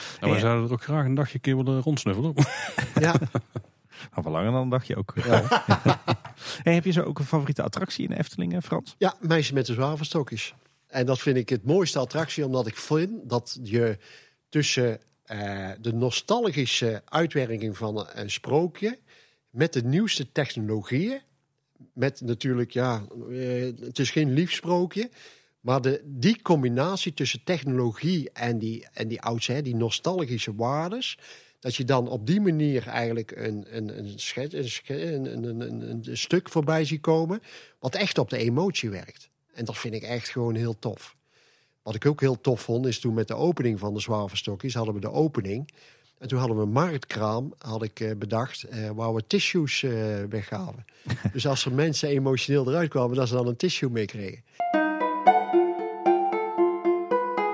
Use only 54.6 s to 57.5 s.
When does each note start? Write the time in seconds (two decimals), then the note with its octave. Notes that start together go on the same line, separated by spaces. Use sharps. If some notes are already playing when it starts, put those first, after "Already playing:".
Already playing: F5
54.74 D#4
55.00 B4
55.26 A4 F#5
55.53 F4
55.79 A4
56.06 F4 G5
56.32 A4
56.58 F4
56.85 F4
57.11 B4
57.37 G#4